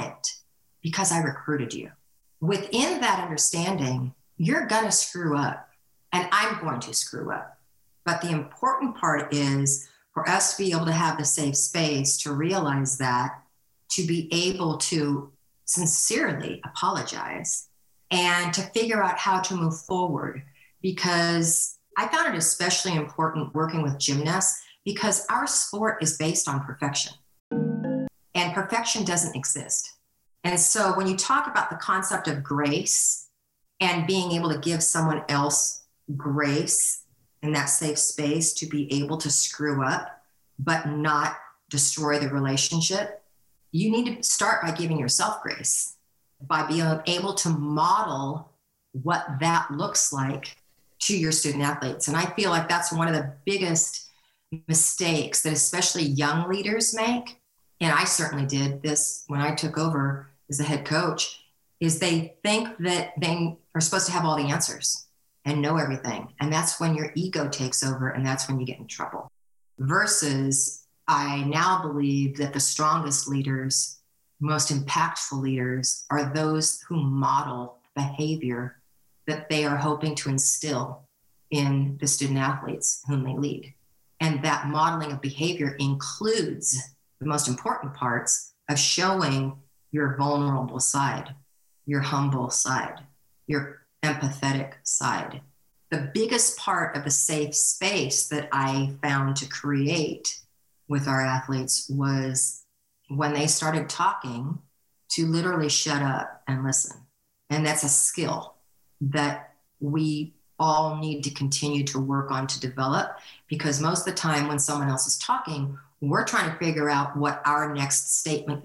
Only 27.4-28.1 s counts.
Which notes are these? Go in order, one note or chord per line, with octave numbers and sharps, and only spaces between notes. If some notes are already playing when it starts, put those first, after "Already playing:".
D#3 G#3 A#3 C#4 A#4
C4 C5